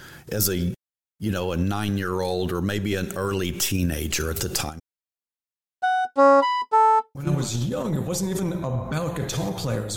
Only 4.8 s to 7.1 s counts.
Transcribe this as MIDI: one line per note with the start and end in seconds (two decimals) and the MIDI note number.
5.83 6.04 78
6.17 6.40 61
6.42 6.61 83
6.72 6.99 69